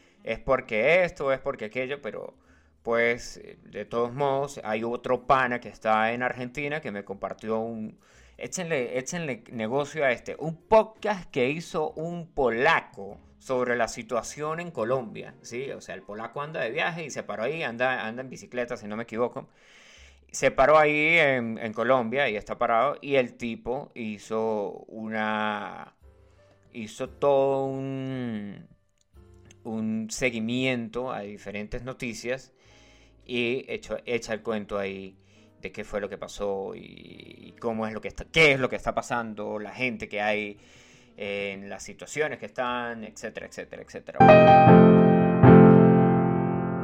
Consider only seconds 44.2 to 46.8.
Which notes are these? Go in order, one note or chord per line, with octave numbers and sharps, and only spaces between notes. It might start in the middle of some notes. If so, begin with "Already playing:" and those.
Already playing: C3 F3 A3 G5
D#5
G5
C3 F3 A3
C3 F3 A3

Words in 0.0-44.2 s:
es porque esto, es porque aquello, pero pues de todos modos hay otro pana que está en Argentina que me compartió un, échenle, échenle negocio a este, un podcast que hizo un polaco sobre la situación en Colombia, ¿sí? O sea, el polaco anda de viaje y se paró ahí, anda, anda en bicicleta, si no me equivoco. Se paró ahí en, en Colombia y está parado y el tipo hizo una hizo todo un, un seguimiento a diferentes noticias y hecho, echa el cuento ahí de qué fue lo que pasó y, cómo es lo que está, qué es lo que está pasando, la gente que hay en las situaciones que están, etcétera, etcétera, etcétera.